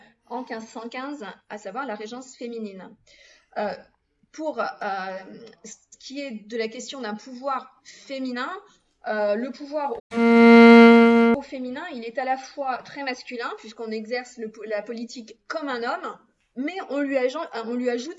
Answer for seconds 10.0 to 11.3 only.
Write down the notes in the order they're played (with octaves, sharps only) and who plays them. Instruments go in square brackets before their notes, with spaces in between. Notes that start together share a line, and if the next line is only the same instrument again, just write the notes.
[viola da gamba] A#3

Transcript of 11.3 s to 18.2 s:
au féminin, il est à la fois très masculin, puisqu'on exerce la politique comme un homme, mais on lui, ajoute,